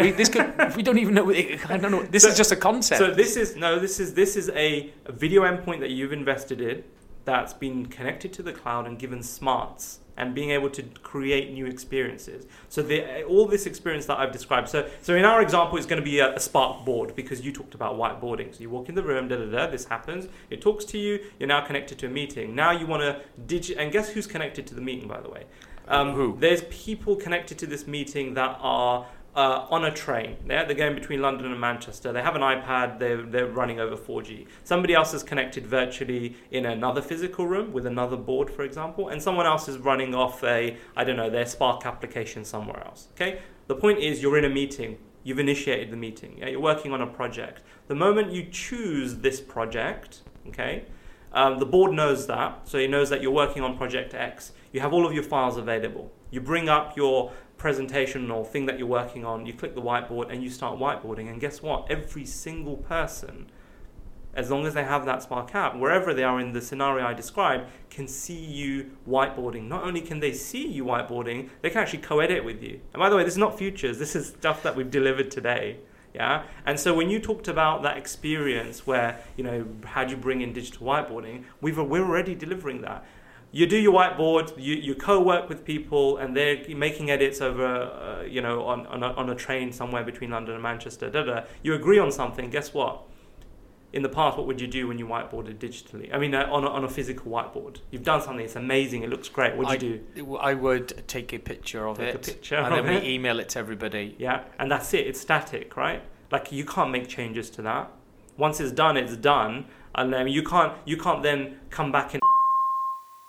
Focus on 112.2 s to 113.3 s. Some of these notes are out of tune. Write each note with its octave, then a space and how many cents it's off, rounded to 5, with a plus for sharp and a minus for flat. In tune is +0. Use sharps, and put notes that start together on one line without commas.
C6 +30